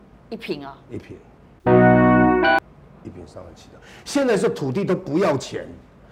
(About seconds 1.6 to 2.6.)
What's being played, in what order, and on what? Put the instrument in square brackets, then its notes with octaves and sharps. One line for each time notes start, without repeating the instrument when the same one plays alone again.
[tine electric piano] B1 B3 D#4 [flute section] F#4
[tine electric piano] E4 G5 F#6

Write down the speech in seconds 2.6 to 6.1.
一平三万起跳。现在是土地都不要钱，